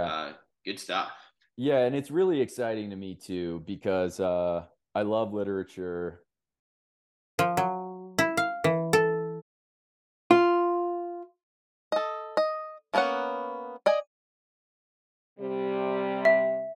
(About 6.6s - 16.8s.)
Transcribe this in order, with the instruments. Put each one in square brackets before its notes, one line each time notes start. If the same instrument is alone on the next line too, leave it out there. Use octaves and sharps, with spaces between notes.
[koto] F3
F#3
E4
F5
E3
A4
[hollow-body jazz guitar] F4
[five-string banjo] A4 D#5
D#5
F3 A#3 B3 C#4 F#5
D5 D#5 G#5
[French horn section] C3 G3
[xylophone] E5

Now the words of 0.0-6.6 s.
Uh, good stuff. Yeah. And it's really exciting to me too, because uh, I love literature.